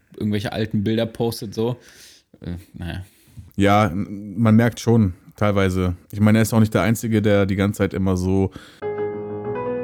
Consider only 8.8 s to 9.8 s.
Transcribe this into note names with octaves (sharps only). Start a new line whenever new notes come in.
G#1 G#4
G#2 G#4
G#2
G#2
B1 G#4
B4
B3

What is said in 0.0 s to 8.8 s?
irgendwelche alten Bilder postet, so. Äh, naja. Ja, man merkt schon, teilweise. Ich meine, er ist auch nicht der Einzige, der die ganze Zeit immer so